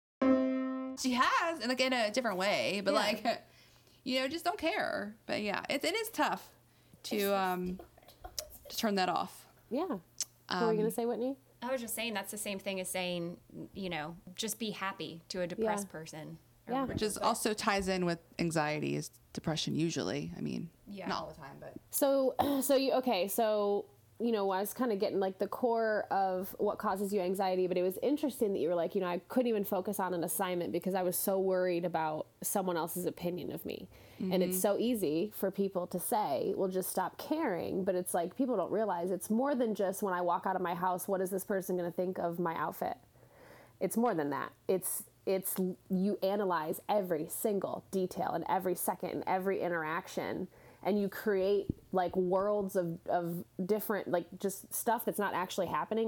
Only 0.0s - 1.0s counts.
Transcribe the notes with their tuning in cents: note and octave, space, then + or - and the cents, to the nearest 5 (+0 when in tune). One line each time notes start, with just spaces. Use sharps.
C4 +0 E5 -40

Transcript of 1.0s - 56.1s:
she has, and like in a different way, but like, you know, just don't care. But yeah, it, it is tough to um to turn that off. Yeah. what were you gonna say, Whitney? I was just saying that's the same thing as saying, you know, just be happy to a depressed Yeah. person. Yeah. Which is also ties in with anxiety is depression usually. I mean, Yeah. not all the time, but So, so you okay? So, you know, I was kind of getting like the core of what causes you anxiety, but it was interesting that you were like, you know, I couldn't even focus on an assignment because I was so worried about someone else's opinion of me. And it's mm-hmm. so easy for people to say, "Well, just stop caring," but it's like people don't realize it's more than just when I walk out of my house, what is this person going to think of my outfit? it's more than that it's it's you analyze every single detail and every second and every interaction and you create like worlds of, of different like just stuff that's not actually happening